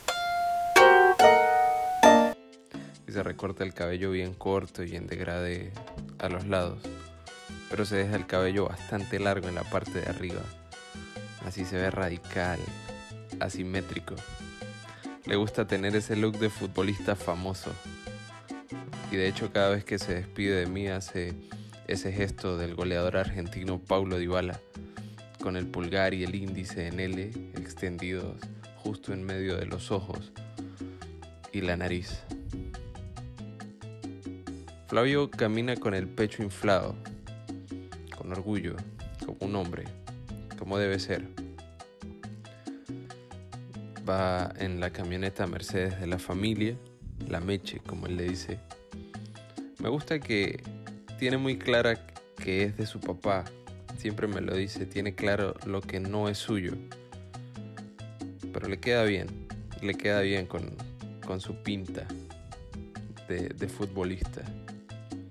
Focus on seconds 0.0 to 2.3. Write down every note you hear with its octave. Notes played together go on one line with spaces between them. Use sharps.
F5
F#4 G4 A#4 C5
A4 A#4 D#5 F#5
A#3 D4 D#5 A5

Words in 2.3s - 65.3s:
Y se recorta el cabello bien corto y en degrade a los lados, pero se deja el cabello bastante largo en la parte de arriba. Así se ve radical, asimétrico. Le gusta tener ese look de futbolista famoso. Y de hecho cada vez que se despide de mí hace ese gesto del goleador argentino Paulo Dybala, con el pulgar y el índice en L extendidos justo en medio de los ojos y la nariz. Flavio camina con el pecho inflado, con orgullo, como un hombre, como debe ser. Va en la camioneta Mercedes de la familia, la Meche, como él le dice. Me gusta que tiene muy clara que es de su papá. Siempre me lo dice, tiene claro lo que no es suyo. Pero le queda bien, le queda bien con, su pinta de, futbolista.